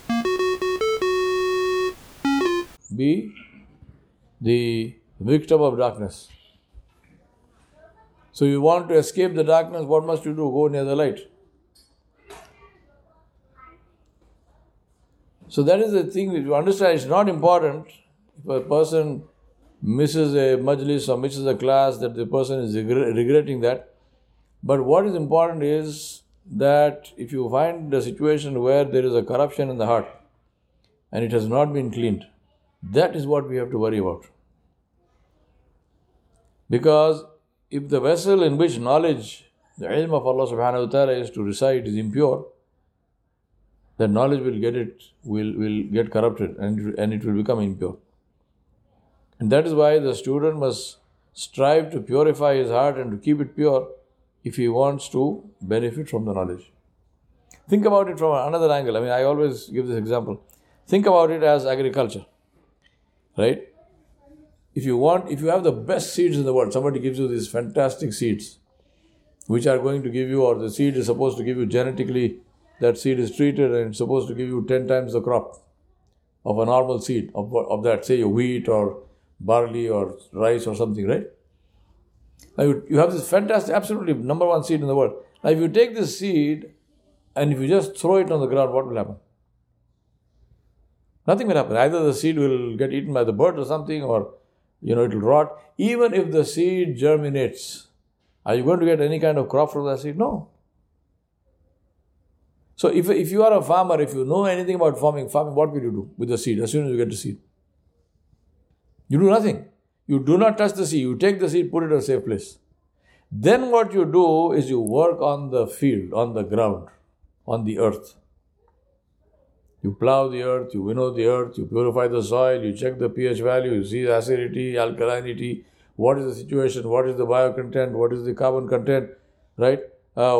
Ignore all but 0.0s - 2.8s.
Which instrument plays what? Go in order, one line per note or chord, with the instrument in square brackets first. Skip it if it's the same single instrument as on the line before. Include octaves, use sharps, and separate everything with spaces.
[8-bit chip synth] A#3
F#4
F#4
F#4
A4
F#4
C#4
F#4
F4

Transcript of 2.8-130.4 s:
be the victim of darkness. So, you want to escape the darkness, what must you do? Go near the light. So, that is the thing which you understand. It's not important if a person misses a majlis or misses a class that the person is regretting that. But what is important is that if you find a situation where there is a corruption in the heart and it has not been cleaned, that is what we have to worry about. Because if the vessel in which knowledge, the ilm of Allah subhanahu wa ta'ala is to reside is impure, then knowledge will get it, will, will get corrupted and, and it will become impure. And that is why the student must strive to purify his heart and to keep it pure if he wants to benefit from the knowledge. Think about it from another angle. I mean, I always give this example. Think about it as agriculture, right? If you want, if you have the best seeds in the world, somebody gives you these fantastic seeds, which are going to give you, or the seed is supposed to give you genetically, that seed is treated and it's supposed to give you 10 times the crop of a normal seed of, of that, say, wheat or barley or rice or something, right? Now you, you have this fantastic, absolutely number one seed in the world. Now, if you take this seed and if you just throw it on the ground, what will happen? Nothing will happen. Either the seed will get eaten by the bird or something, or you know it will rot. Even if the seed germinates, are you going to get any kind of crop from that seed? No. So if, if you are a farmer, if you know anything about farming, farming, what will you do with the seed as soon as you get the seed? You do nothing. You do not touch the seed. You take the seed, put it in a safe place. Then what you do is you work on the field, on the ground, on the earth. You plow the earth, you winnow the earth, you purify the soil, you check the pH value, you see acidity, alkalinity, what is the situation, what is the bio content, what is the carbon content, right? Uh,